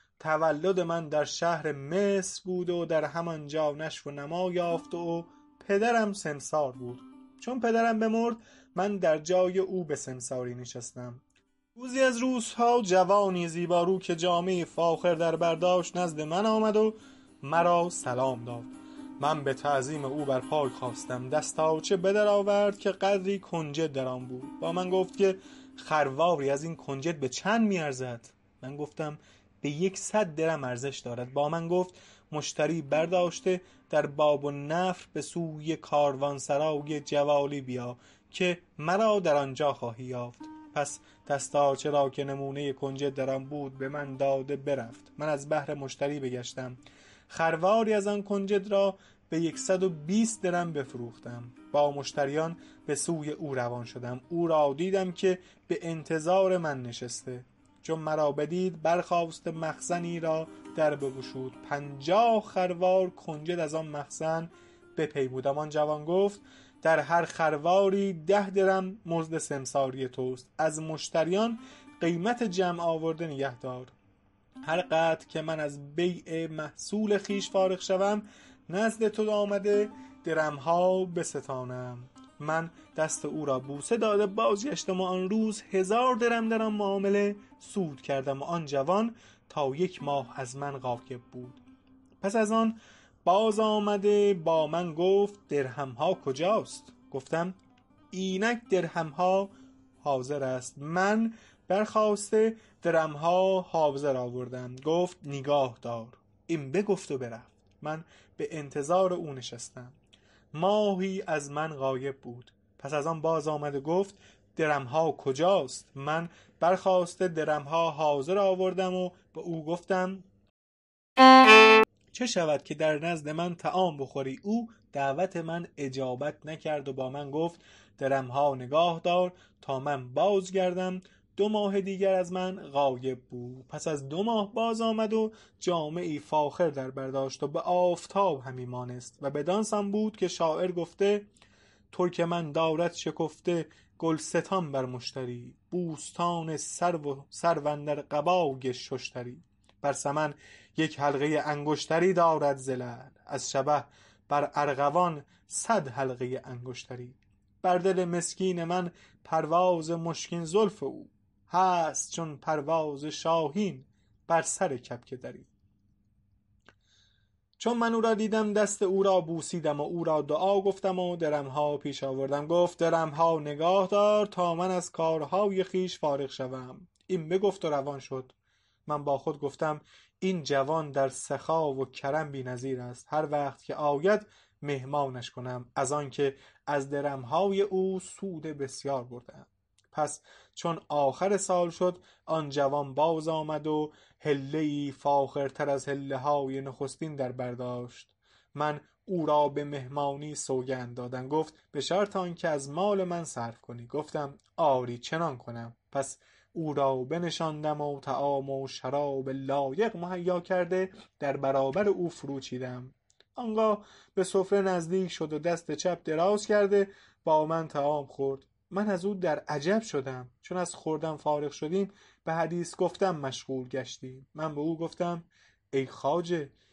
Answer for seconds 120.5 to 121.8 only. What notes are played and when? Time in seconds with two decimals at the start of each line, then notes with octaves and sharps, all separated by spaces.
121.18 C4
121.46 A3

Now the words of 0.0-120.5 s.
تولد من در شهر مصر بود و در همانجا نشو و نما یافت و پدرم سمسار بود. چون پدرم بمرد من در جای او به سمساری نشستم. روزی از روزها جوانی زیبارو که جامعه فاخر در برداشت نزد من آمد و مرا سلام داد. من به تعظیم او بر پای خواستم دستاچه بدر آورد که قدری کنجد در آن بود. با من گفت که خرواری از این کنجد به چند میارزد؟ من گفتم به یکصد درم ارزش دارد. با من گفت مشتری برداشته در باب نفر به سوی کاروانسرای جوالی بیا که مرا در آنجا خواهی یافت. پس دستاچه را که نمونه کنجد در آن بود به من داده برفت. من از بهر مشتری بگشتم. خرواری از آن کنجد را به یکصد و بیست درم بفروختم. با مشتریان به سوی او روان شدم. او را دیدم که به انتظار من نشسته. چون مرا بدید برخاست مخزنی را در بگشود. پنجاه خروار کنجد از آن مخزن بپیمودم آن جوان گفت در هر خرواری ده درم مزد سمساری توست. از مشتریان قیمت جمع آورده نگه دار. هر قدر که من از بیع محصول خویش فارغ شوم نزد تو آمده درمها بستانم. من دست او را بوسه داده بازگشتم و آن روز هزار درم در آن معامله سود کردم و آن جوان تا یک ماه از من غایب بود. پس از آن باز آمده با من گفت درهمها کجاست؟ گفتم اینک درهمها حاضر است. من برخواسته درمها حاضر آوردم. گفت نگاه دار. این بگفت و برفت. من به انتظار او نشستم. ماهی از من غایب بود. پس از آن باز آمد و گفت درمها کجاست؟ من برخواسته درمها حاضر آوردم و به او گفتم